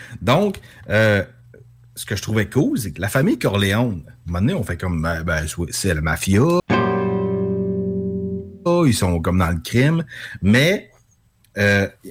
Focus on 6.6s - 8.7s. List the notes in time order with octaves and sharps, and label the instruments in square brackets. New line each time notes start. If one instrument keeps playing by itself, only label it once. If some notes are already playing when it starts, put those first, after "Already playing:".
[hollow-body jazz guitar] F#2 A#2 F#3 G3 C5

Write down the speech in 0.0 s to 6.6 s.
Donc, euh, ce que je trouvais cool, c'est que la famille Corleone, à un moment donné, on fait comme, ben, ben, c'est la mafia,